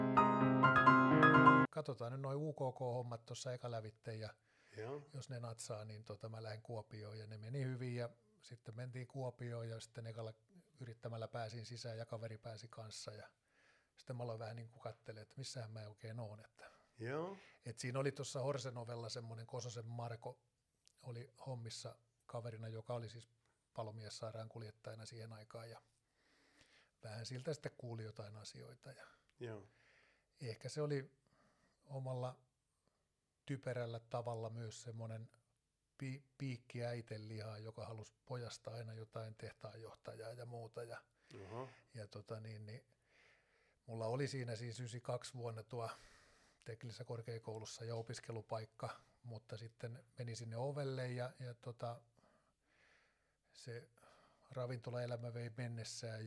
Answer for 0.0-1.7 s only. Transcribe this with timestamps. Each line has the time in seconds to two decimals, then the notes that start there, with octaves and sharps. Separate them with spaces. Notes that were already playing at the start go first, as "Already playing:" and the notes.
Already playing: C3 G#3
0.17 G#3 A#5 D#6
0.41 C3
0.63 C3 C6 F6
0.76 D#6 G#6
0.86 C3 C6 F6
1.11 D#3
1.23 D#6 G#6
1.34 C3 C6 F6
1.46 C6 F6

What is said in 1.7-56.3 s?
katsotaan nyt noin UKK-hommat tuossa eka lävitteen ja Joo. jos ne natsaa, niin tota, mä lähden Kuopioon ja ne meni hyvin ja sitten mentiin Kuopioon ja sitten ekalla yrittämällä pääsin sisään ja kaveri pääsi kanssa ja sitten mä aloin vähän niin kuin katselemaan, että missähän mä oikein oon. Että, Joo. et siinä oli tuossa Horsenovella semmoinen Kososen Marko oli hommissa kaverina, joka oli siis palomies sairaankuljettajana siihen aikaan ja vähän siltä sitten kuuli jotain asioita ja Joo. ehkä se oli omalla typerällä tavalla myös semmoinen pi- piikki äitelihaa, joka halusi pojasta aina jotain tehtaanjohtajaa ja muuta. Ja, ja tota niin, niin, mulla oli siinä siis 92 vuonna tuo teknisessä korkeakoulussa ja opiskelupaikka, mutta sitten meni sinne ovelle ja, ja tota, se ravintolaelämä vei mennessään